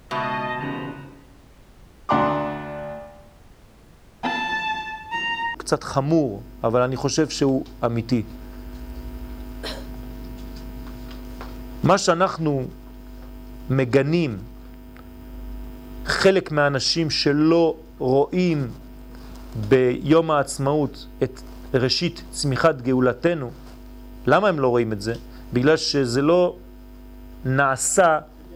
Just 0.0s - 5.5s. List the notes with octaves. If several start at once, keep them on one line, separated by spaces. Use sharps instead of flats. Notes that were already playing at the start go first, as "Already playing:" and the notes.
C#2 B2 D#5 E5 A5
B1 E2 C#3 B4 C5 A#5
D2 D4 F#5 A#5 C6 D6
A5
A#5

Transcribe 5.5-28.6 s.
קצת חמור, אבל אני חושב שהוא אמיתי. מה שאנחנו מגנים חלק מהאנשים שלא רואים ביום העצמאות את ראשית צמיחת גאולתנו, למה הם לא רואים את זה? בגלל שזה לא נעשה